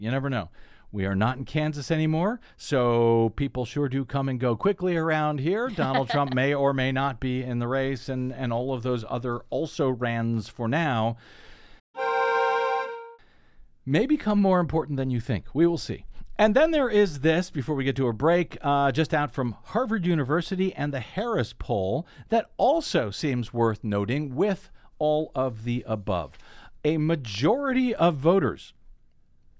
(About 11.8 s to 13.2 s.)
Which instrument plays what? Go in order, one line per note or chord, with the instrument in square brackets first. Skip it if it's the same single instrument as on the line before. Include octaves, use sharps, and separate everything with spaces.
[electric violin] A#4 [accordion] C5 G5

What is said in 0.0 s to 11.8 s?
You never know. We are not in Kansas anymore, so people sure do come and go quickly around here. Donald Trump may or may not be in the race, and, and all of those other also rans for now